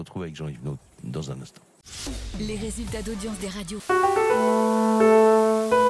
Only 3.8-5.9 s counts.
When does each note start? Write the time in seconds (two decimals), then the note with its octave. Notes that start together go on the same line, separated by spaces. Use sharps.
3.89 F#4
4.03 G4
4.16 A4
4.30 A3 B4
5.00 A4
5.71 B4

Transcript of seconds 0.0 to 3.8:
retrouve avec Jean-Yves dans un instant. Les résultats d'audience des radios